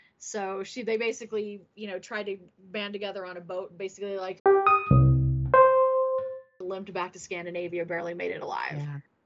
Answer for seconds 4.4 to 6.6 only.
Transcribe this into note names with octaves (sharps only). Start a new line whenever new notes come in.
G4
D#6
C2
C5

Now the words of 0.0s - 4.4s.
So she, they basically, you know, tried to band together on a boat, basically like